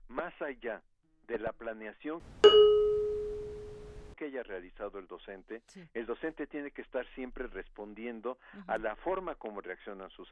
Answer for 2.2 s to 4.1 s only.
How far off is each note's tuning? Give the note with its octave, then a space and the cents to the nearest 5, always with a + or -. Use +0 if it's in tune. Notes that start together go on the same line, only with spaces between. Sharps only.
G#4 +20